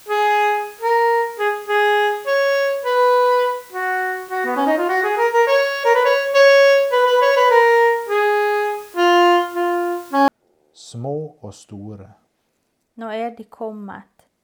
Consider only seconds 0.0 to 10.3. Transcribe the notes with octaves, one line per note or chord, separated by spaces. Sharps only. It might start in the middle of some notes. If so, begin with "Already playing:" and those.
G#4
A#4
G#4
G#4
C#5
B4
F#4
F#4
B3
C#4
D#4
F4
F#4
G#4
A#4
A#4
C#5
A#4
B4
C#5
C#5
B4
B4
C#5
B4
A#4
G#4
F4
F4
C#4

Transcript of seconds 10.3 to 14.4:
små og store. Nå er de kommet,